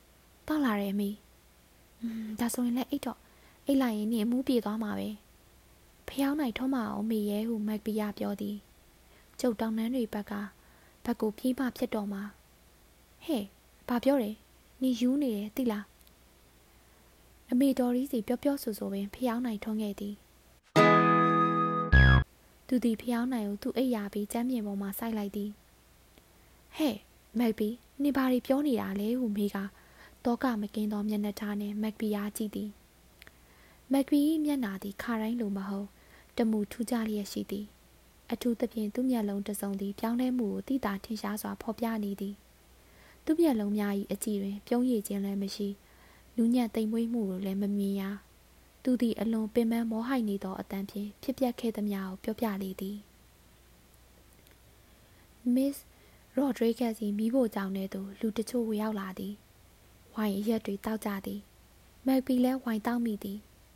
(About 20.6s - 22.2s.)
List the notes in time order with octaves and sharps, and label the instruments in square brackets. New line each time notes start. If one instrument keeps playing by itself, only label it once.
[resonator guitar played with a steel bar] E3 G#3 B3 [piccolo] D#6
[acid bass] C2 [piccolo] G#6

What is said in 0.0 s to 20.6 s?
တောက်လာတယ်အမေอืมဒါဆိုရင်လည်းအိတ်တော့အိတ်လိုက်ရင်နေအမှုပြေသွားမှာပဲဖျောင်းနိုင်ထုံးမအောင်မေရဲဟုမက်ပီးရပြောသည်ကျုပ်တောင်နှန်းတွေဘက်ကဘက်ကိုပြေးမှဖြစ်တော့မှာဟဲ့ဘာပြောတယ်နေယူနေတယ်သိလားအမေတော်ရီစီပျော့ပျော့ဆူဆူပင်ဖျောင်းနိုင်ထုံးခဲ့သည်